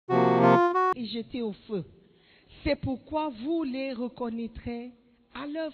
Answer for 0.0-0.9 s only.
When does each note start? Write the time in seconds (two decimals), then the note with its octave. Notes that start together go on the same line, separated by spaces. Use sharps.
0.09 C3 F3 A#3 F#4
0.42 F4
0.74 F#4